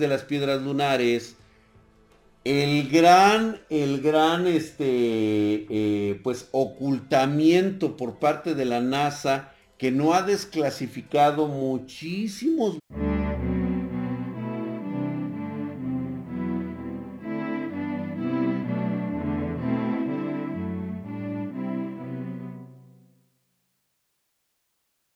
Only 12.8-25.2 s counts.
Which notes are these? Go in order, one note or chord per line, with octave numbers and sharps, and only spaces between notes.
D2 D3 G3 D4
B2 F#3 C4
B2 F#3 C4
B2 A3 E4
C3 E3 G3 D4
G2 D3 A3 D4
E2 C3 F#3 C4
E2 B2 F#3 B3 E4
B2 G3 C4
D3 A3 C4 E4
G2 E3 B3 D4
C3 G3 B3 E4
B2 F#3 A3 D4
E2 D3 A3
B2 A3 C4 E4
D3 G3 C4 E4
F#2 F#3 A3
A2 G3 D4
C3 G3 C4 E4
C3 F#3 B3